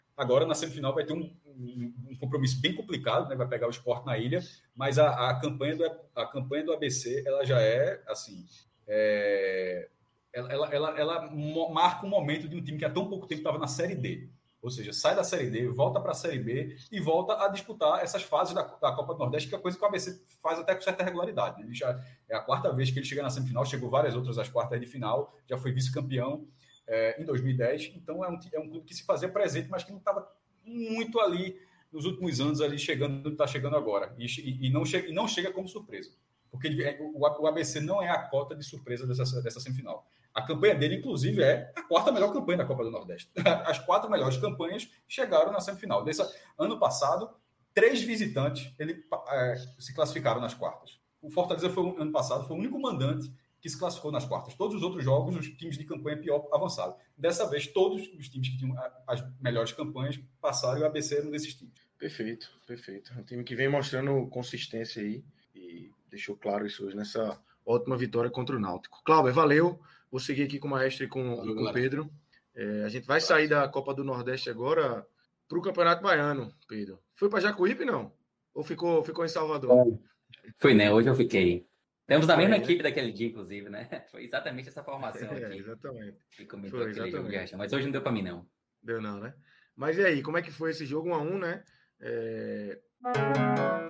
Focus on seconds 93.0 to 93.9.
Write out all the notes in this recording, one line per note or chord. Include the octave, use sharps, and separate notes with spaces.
B3
C#3 A3 C#4
C#4
C#3 G#3 B3
E3 F#3 A3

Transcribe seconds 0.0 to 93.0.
Agora, na semifinal, vai ter um, um, compromisso bem complicado, né? Vai pegar o esporte na ilha, mas a, a, campanha, do, a campanha do ABC, ela já é, assim, é, ela, ela, ela, ela, marca um momento de um time que há tão pouco tempo estava na Série D. Ou seja, sai da Série D, volta para a Série B e volta a disputar essas fases da, da, Copa do Nordeste, que é coisa que o ABC faz até com certa regularidade. Ele já, é a quarta vez que ele chega na semifinal, chegou várias outras às quartas de final, já foi vice-campeão é, em 2010. Então é um, é um clube que se fazia presente, mas que não estava muito ali nos últimos anos, ali chegando, está chegando agora. E, e, não chega, e não chega como surpresa. Porque é, o, ABC não é a cota de surpresa dessa, dessa semifinal. A campanha dele, inclusive, é a quarta melhor campanha da Copa do Nordeste. As quatro melhores campanhas chegaram na semifinal. Desse, ano passado, três visitantes ele, é, se classificaram nas quartas. O Fortaleza foi ano passado foi o único mandante que se classificou nas quartas. Todos os outros jogos, os times de campanha pior avançaram. Dessa vez, todos os times que tinham as melhores campanhas passaram e o ABC era um desses times. Perfeito, perfeito. Um time que vem mostrando consistência aí e deixou claro isso hoje nessa ótima vitória contra o Náutico. Cláudio, valeu. Vou seguir aqui com o Maestro e com, valeu, com o Pedro. É, a gente vai sair da Copa do Nordeste agora para o Campeonato Baiano, Pedro. Foi para Jacuípe, não? Ou ficou, ficou em Salvador? Fui, né? Hoje eu fiquei. Temos na mesma equipe daquele dia, inclusive, né? Foi exatamente essa formação é, aqui. Exatamente. Que comentou foi, aquele exatamente. jogo Mas hoje não deu para mim, não. Deu não, né? Mas e aí, como é que foi esse jogo 1 a 1 né? É,